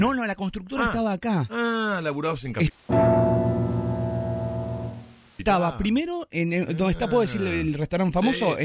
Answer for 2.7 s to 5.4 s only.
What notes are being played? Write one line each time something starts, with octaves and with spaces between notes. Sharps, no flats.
D#1 F#2 B2 F3 E5 A5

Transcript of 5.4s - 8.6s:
Estaba primero en el- donde está, puedo decirle, el restaurante famoso, Sí.